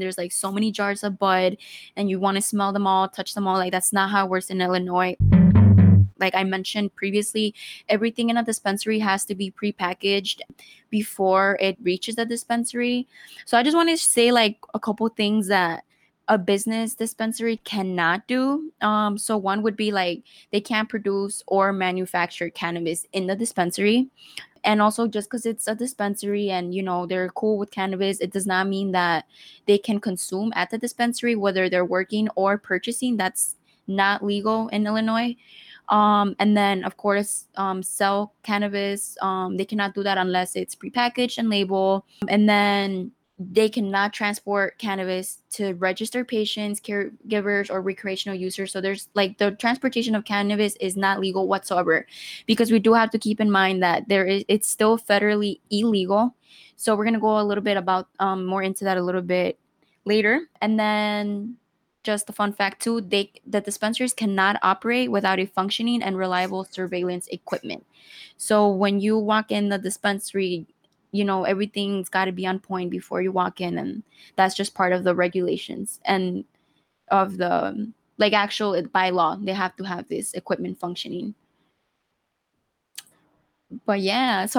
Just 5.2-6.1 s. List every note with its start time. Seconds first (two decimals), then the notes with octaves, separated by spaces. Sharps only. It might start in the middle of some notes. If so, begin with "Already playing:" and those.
Already playing: G1
5.32 F3 G3
5.55 G2 G3 A3
5.78 F3 G3